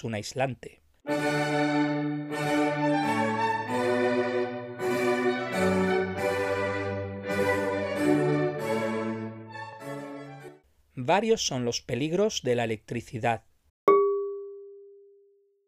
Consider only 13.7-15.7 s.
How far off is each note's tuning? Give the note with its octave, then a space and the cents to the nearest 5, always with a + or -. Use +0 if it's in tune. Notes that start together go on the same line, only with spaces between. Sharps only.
G4 +35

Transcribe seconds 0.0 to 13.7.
un aislante. Varios son los peligros de la electricidad.